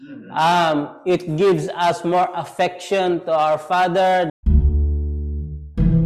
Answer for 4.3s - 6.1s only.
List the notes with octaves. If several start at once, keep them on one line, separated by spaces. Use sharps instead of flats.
D2
E3 F3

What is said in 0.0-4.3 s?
Um, it gives us more affection to our Father.